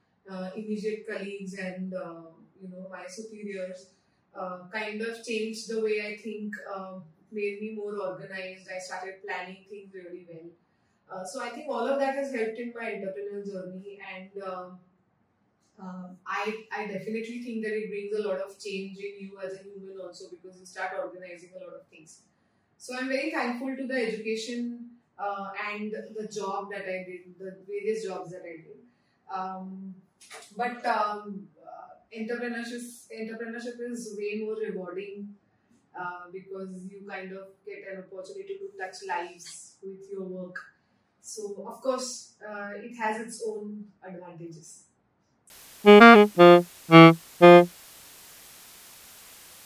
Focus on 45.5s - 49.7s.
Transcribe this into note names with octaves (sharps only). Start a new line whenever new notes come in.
G#3
A#3
G#3
F3
E3
F3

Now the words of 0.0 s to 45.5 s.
uh, immediate colleagues and uh, you know my superiors uh, kind of changed the way I think, uh, made me more organized. I started planning things really well. Uh, so I think all of that has helped in my entrepreneurial journey and. um uh, I, I definitely think that it brings a lot of change in you as a human also because you start organizing a lot of things. So I'm very thankful to the education uh, and the job that I did, the various jobs that I did. Um, but um, entrepreneurship, entrepreneurship is way more rewarding uh, because you kind of get an opportunity to touch lives with your work. So, of course, uh, it has its own advantages.